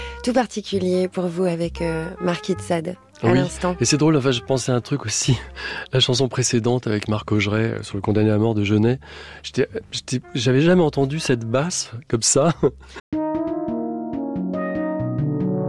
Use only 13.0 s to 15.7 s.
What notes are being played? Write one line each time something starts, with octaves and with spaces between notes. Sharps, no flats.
D#4
E4
F4
A#3
C#4
F#3
D#5
D#4
B2
D3
F#3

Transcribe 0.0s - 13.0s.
tout particulier pour vous avec euh, Mark Itzad à Oui. l'instant. Et c'est drôle, enfin, je pensais à un truc aussi. La chanson précédente avec Marc Augeret euh, sur le condamné à mort de Genet. J'avais jamais entendu cette basse comme ça.